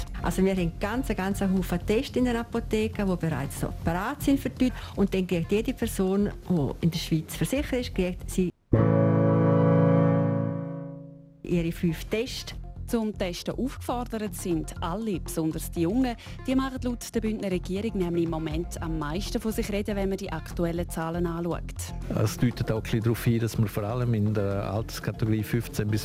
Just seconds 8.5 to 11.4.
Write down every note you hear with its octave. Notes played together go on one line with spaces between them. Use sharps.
A2 C#3 E3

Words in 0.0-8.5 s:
Also wir haben ganz, ganz Haufen Tests in der Apotheke, die bereits so bereit sind für die Und dann kriegt jede Person, die in der Schweiz versichert ist, kriegt sie